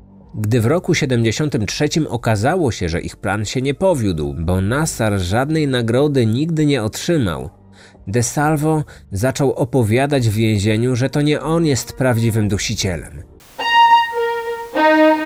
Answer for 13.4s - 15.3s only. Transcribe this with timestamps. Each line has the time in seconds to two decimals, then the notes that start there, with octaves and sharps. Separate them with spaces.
13.59 A#5
14.13 A#4
14.75 D#4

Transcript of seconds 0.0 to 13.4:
Gdy w roku 73 okazało się, że ich plan się nie powiódł, bo Nassar żadnej nagrody nigdy nie otrzymał, De Salvo zaczął opowiadać w więzieniu, że to nie on jest prawdziwym dusicielem.